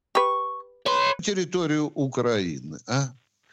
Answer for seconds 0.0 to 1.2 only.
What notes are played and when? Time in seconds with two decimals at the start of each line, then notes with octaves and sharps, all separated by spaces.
0.15 G4 B4 C#6
0.86 B4 C#5 C6